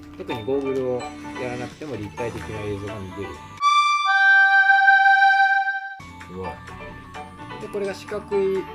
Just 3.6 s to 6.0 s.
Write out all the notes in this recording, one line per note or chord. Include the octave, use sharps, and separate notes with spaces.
D6
G5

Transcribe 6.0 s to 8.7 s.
すごい。でこれが四角い